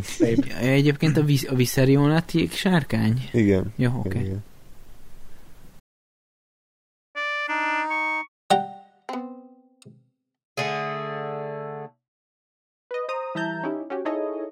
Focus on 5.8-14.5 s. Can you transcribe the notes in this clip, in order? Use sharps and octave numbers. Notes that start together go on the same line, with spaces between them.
D5
D4 D#4
C#6
G3 F#5 G5 A#5
B3 C4
D3 A3 G#4
B4 D#5
C5 A#5 D#6
E3 G3 E5 A5 A#5 G6
C#4 D#4 E4 G4
C#4 F#4 G4
D#4 E4 G#4 A4 C#5 D#5